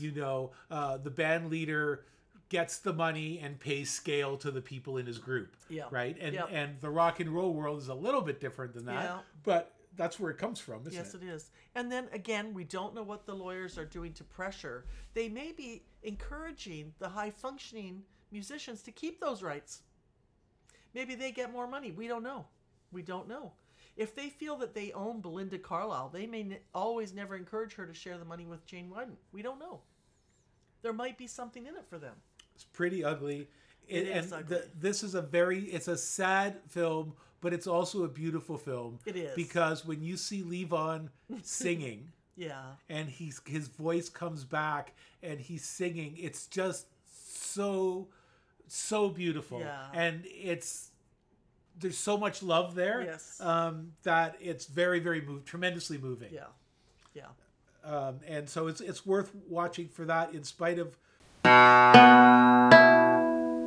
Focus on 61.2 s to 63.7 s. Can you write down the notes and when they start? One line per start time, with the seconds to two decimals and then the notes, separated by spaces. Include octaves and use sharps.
61.45 B2
61.94 B3
62.71 E4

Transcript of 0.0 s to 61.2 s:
You know, uh, the band leader gets the money and pays scale to the people in his group. Yeah. Right? And Yep. and the rock and roll world is a little bit different than that. Yeah. But that's where it comes from, isn't Yes, it? it is. And then again, we don't know what the lawyers are doing to pressure. They may be encouraging the high functioning musicians to keep those rights. Maybe they get more money. We don't know. We don't know. If they feel that they own Belinda Carlisle, they may always never encourage her to share the money with Jane Wiedlin. We don't know. There might be something in it for them. It's pretty ugly. It and is the- ugly. this is a very it's a sad film, but it's also a beautiful film. It is. because when you see Levon singing. Yeah. and he's his voice comes back and he's singing it's just so so beautiful Yeah. and it's there's so much love there Yes. um, that it's very very move tremendously moving Yeah. Yeah. um, and so it's it's worth watching for that in spite of